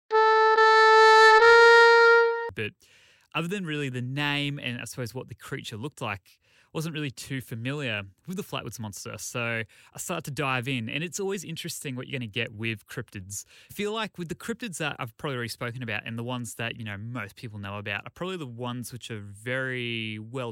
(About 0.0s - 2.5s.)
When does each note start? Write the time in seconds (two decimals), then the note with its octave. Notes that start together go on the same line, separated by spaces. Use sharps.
0.13 A4
0.56 A4
1.41 A#4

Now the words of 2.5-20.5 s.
But other than really the name and I suppose what the creature looked like, wasn't really too familiar with the Flatwoods Monster. So I started to dive in, and it's always interesting what you're going to get with cryptids. I feel like with the cryptids that I've probably already spoken about and the ones that, you know, most people know about are probably the ones which are very well